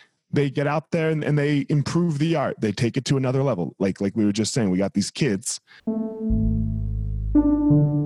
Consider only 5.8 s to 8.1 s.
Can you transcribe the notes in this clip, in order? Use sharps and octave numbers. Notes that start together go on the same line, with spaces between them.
A3
G#1
D4
D3